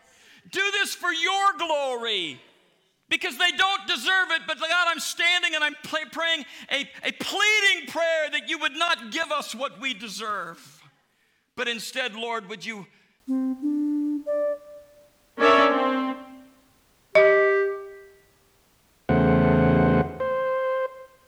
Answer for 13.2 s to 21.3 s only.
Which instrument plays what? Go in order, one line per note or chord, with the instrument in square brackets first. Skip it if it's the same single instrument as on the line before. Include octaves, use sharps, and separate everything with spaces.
[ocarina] C4
D4
D5
[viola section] C#4 D4 A#4 C#5 D5 E5
C4
[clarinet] G4 [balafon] D#5
[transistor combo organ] E2 C#3 A3 C5 F#5
C5